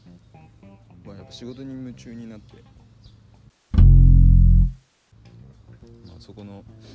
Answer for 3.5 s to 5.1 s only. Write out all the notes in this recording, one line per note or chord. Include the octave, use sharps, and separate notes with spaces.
F1 F2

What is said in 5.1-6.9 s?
まあ、そこの